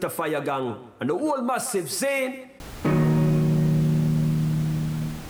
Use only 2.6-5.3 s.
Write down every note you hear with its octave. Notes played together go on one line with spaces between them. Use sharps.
A#2 D#3 F#3 D#4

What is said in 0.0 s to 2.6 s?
a fire gang and the whole massive saying